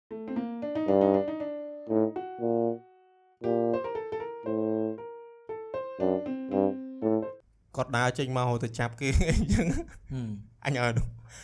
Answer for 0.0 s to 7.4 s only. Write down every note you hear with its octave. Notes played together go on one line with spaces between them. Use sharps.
A3
C4
A#3
D4
D#4
G2 D4
D#4
D4
D#4
D4
A2 D#4
F#4
A#2
A#2 G4
C5
A#4
A4
A4
A#4
A2 C5
A#4
A4
C5
F#2 D4
C4
G2 C4
A2 A4
C5